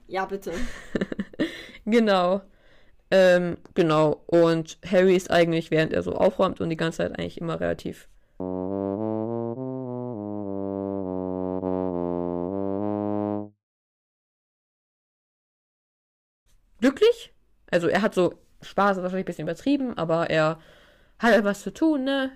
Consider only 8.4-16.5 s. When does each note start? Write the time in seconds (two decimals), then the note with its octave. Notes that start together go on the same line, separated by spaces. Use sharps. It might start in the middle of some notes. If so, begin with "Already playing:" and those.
Already playing: F#2
8.68 G2
8.97 A2
9.27 A#2
9.56 C3
9.85 B2
10.15 G#2
10.44 G2
11.03 F#2
11.62 F#2
11.91 F2
12.50 G2
12.79 G#2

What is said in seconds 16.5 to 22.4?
glücklich. Also er hat so Spaß, ist wahrscheinlich ein bisschen übertrieben, aber er hat halt was zu tun, ne?